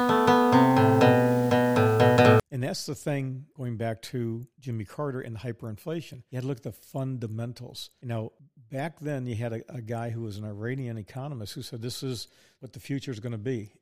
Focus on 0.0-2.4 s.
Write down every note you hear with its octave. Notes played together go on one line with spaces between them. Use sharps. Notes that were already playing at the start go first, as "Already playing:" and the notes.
Already playing: B3
A3
B3
C3
A2
B2
B2
A2
B2
B2
A2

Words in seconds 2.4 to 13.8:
And that's the thing going back to Jimmy Carter and the hyperinflation. You had to look at the fundamentals. Know, back then you had a, a guy who was an Iranian economist who said this is what the future is going to be.